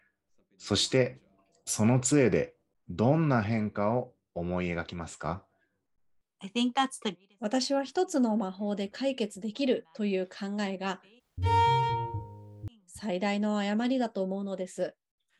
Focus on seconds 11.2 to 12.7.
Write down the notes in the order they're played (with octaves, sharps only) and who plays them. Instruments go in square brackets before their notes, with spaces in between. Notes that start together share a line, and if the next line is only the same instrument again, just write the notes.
[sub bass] F2
[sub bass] G2 [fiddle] A#4
[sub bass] C3
A#2
G#2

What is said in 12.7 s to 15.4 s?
最大の誤りだと思うのです。